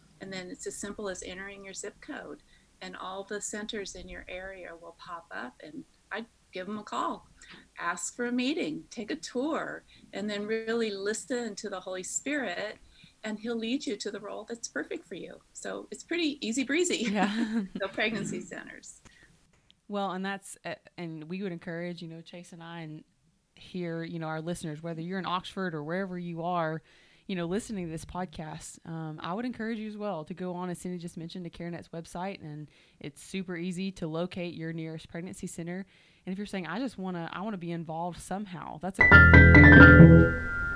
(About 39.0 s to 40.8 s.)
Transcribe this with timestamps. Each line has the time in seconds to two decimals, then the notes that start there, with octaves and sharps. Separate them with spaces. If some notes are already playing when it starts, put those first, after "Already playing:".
39.01 B6
39.11 E1 F6 A6
39.33 E1 G6 B6
39.55 D3 B6
39.64 A6
39.72 G6
39.76 E1 F6 A6
39.99 E2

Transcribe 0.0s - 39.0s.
And then it's as simple as entering your zip code. And all the centers in your area will pop up. And I'd give them a call, ask for a meeting, take a tour, and then really listen to the Holy Spirit. And he'll lead you to the role that's perfect for you. So it's pretty easy breezy. Yeah. the pregnancy centers. Well, and that's, uh, and we would encourage, you know, Chase and I, and hear, you know, our listeners, whether you're in Oxford or wherever you are, you know, listening to this podcast, um, I would encourage you as well to go on, as Cindy just mentioned, to CareNet's website, and it's super easy to locate your nearest pregnancy center. And if you're saying, I just want to, I want to be involved somehow, that's